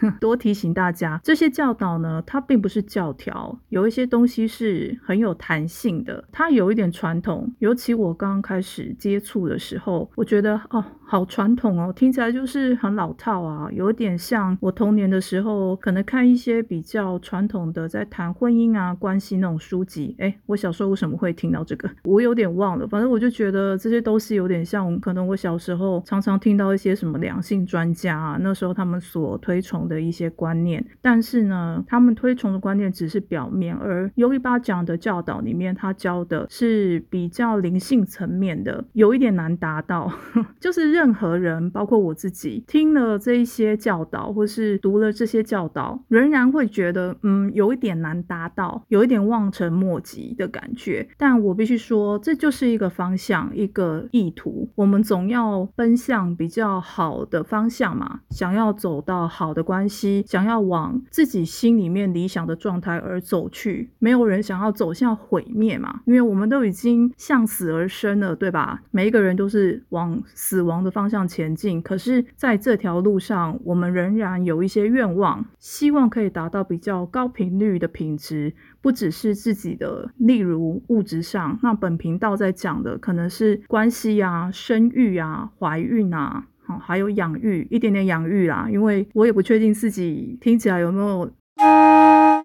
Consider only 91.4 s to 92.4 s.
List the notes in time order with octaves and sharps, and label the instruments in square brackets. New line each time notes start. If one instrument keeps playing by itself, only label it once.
[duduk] D#4 [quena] G#5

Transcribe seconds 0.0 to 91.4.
多提醒大家，这些教导呢，它并不是教条，有一些东西是很有弹性的，它有一点传统，尤其我刚刚开始接触。的时候，后我觉得哦，好传统哦，听起来就是很老套啊，有点像我童年的时候可能看一些比较传统的在谈婚姻啊关系那种书籍。哎，我小时候为什么会听到这个？我有点忘了。反正我就觉得这些都是有点像，可能我小时候常常听到一些什么两性专家啊，那时候他们所推崇的一些观念。但是呢，他们推崇的观念只是表面，而尤利巴讲的教导里面，他教的是比较灵性层面的，有一点。难达达到，就是任何人，包括我自己，听了这一些教导，或是读了这些教导，仍然会觉得，嗯，有一点难达到，有一点望尘莫及的感觉。但我必须说，这就是一个方向，一个意图。我们总要奔向比较好的方向嘛，想要走到好的关系，想要往自己心里面理想的状态而走去。没有人想要走向毁灭嘛，因为我们都已经向死而生了，对吧？每一个人。都是是往死亡的方向前进，可是在这条路上，我们仍然有一些愿望，希望可以达到比较高频率的品质，不只是自己的，例如物质上。那本频道在讲的可能是关系啊、生育啊、怀孕啊，好，还有养育，一点点养育啦，因为我也不确定自己听起来有没有。